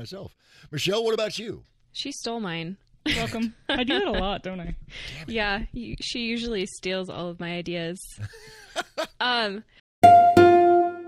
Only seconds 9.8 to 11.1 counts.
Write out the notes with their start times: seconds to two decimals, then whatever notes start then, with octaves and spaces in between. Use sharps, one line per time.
10.03 F5
10.37 F4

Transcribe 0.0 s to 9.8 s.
myself. Michelle, what about you? She stole mine. Welcome. I do that a lot, don't I? Yeah, she usually steals all of my ideas. um,